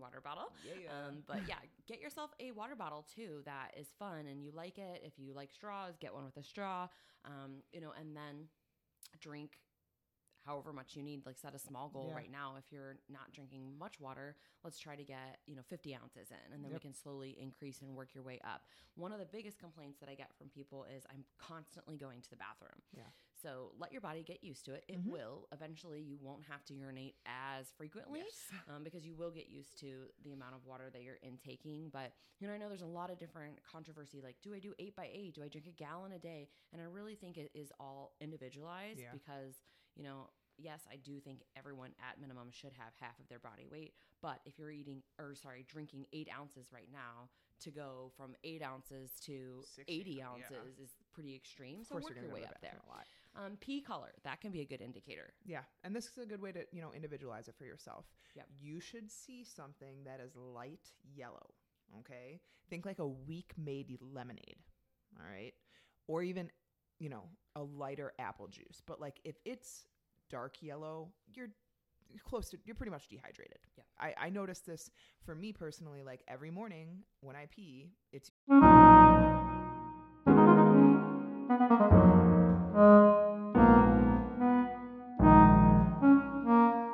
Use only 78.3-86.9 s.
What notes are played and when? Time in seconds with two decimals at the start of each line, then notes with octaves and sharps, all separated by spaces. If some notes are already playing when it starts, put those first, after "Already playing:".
78.50 C#4
78.61 B1 A#2 F3 D#4
80.26 D#3 G#3 B3 C#4 F#4
80.37 D#4
80.47 F4
80.57 D#4
80.68 C#4
81.49 B3
81.60 B3
81.70 A#3
81.80 G#3
81.90 F2 F3 F#3 A#3 D#4
82.73 G#3
83.55 A#1 G#2 F3 A#3 B3
84.37 B3
85.19 A#1 G#2 D#3 D#4
86.01 C#4
86.44 A#3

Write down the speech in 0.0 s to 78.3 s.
water bottle. Yeah. Um, but yeah, get yourself a water bottle too that is fun and you like it. If you like straws, get one with a straw. Um, you know, and then drink however much you need like set a small goal Yeah. right now if you're not drinking much water let's try to get you know 50 ounces in and then we can slowly increase and work your way up one of the biggest complaints that i get from people is i'm constantly going to the bathroom Yeah. So let your body get used to it it Mm-hmm. will eventually you won't have to urinate as frequently Yes. um, because you will get used to the amount of water that you're intaking. But you know, I know there's a lot of different controversy. Like, do I do eight by eight? Do I drink a gallon a day? And I really think it is all individualized Yeah. because you know. Yes, I do think everyone at minimum should have half of their body weight. But if you're eating, or sorry, drinking eight ounces right now, to go from eight ounces to 60, 80 yeah. ounces is pretty extreme. Of So work you're your way up there. a lot. Um, pea color, that can be a good indicator. Yeah, and this is a good way to you know individualize it for yourself. Yep. You should see something that is light yellow. Okay, think like a weak made lemonade. All right, or even you know a lighter apple juice. But like if it's dark yellow, you're close to you're pretty much dehydrated. Yeah. I, I noticed this for me personally, like every morning when I pee, it's